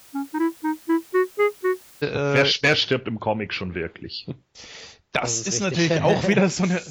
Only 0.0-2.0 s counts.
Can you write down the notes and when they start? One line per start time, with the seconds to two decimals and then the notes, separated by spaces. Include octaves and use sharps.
0.14 C#4
0.34 D#4
0.39 E4
0.64 D#4
0.89 E4
1.14 F#4
1.39 G#4
1.64 F#4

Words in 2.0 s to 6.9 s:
Äh, wer, wer stirbt im Comic schon wirklich? Das, Das ist ist, richtig. natürlich auch wieder so eine,